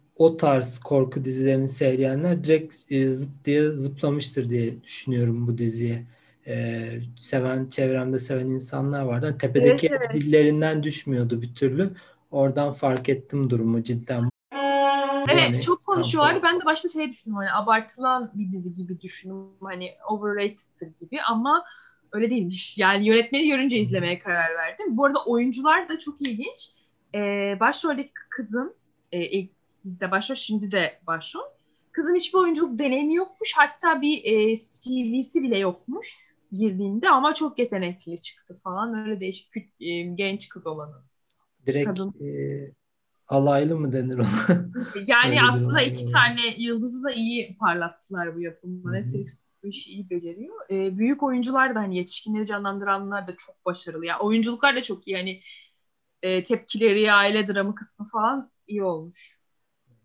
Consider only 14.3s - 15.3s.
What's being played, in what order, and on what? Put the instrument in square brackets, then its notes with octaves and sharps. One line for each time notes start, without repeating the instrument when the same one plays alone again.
[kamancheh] C#4